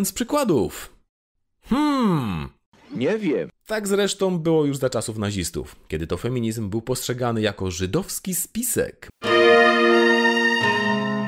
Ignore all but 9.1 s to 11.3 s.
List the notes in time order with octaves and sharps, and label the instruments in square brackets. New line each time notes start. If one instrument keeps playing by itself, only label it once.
[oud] A#3 B3 A#4 [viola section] F4 D#5
[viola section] A#5
[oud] C3 G#3